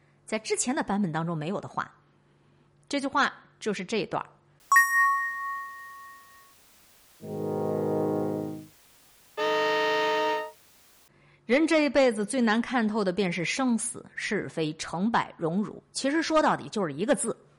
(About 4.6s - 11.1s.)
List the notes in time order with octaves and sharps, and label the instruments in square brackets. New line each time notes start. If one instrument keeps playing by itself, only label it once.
[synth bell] C#6 A#6
[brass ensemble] G#2 B2 D#3
[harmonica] A4 D#5 A#5